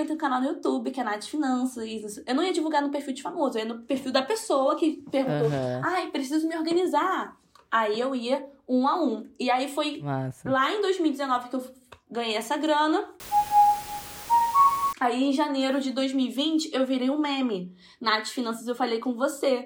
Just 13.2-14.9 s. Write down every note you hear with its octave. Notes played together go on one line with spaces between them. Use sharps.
G#5
A#5
C#6